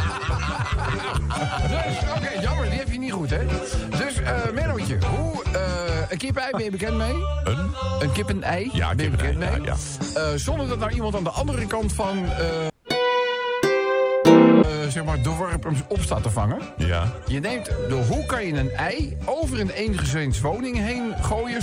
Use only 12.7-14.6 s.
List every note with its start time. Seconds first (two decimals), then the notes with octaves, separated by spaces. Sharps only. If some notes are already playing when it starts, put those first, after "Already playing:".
12.90 B4 F#5
13.63 G4 C5
14.25 E3 G3 A#3 C4 A#4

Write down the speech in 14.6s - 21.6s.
zeg maar, de worp hem op staat te vangen. Ja. Je neemt, de, hoe kan je een ei over een eengezinswoning heen gooien...